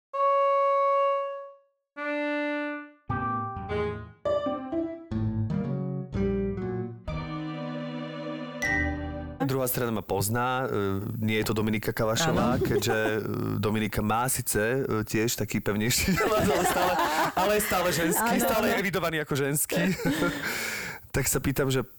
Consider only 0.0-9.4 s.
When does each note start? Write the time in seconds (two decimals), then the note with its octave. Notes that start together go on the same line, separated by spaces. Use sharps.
0.14 C#5
1.98 D4
3.09 A2 B3 C#4 G4
3.56 F#2
3.69 E2 A2 D#3 G#3
4.25 D5
4.46 C4
4.72 E4
5.11 G#1 A2
5.50 D#3 G3 A3 A#3
5.64 C#3 F#3
6.13 A#1 G2 D3 G3
6.57 A#2 F#3
7.08 D#3 B3 C4 D#4 D5 D6
8.62 E1 D#2 D4 G5 A#6 B6